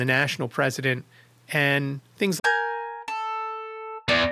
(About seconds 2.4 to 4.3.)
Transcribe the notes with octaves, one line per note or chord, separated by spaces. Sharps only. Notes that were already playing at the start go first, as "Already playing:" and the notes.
A#4 G#5 G6
A4
E2 D5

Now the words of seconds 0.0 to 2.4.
the national president and things